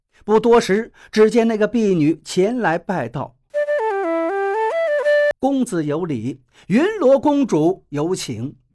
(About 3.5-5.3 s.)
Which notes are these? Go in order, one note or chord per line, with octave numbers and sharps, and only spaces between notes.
D5
D5
A4
G4
E4
G4
A4
E5
D5
B4
D5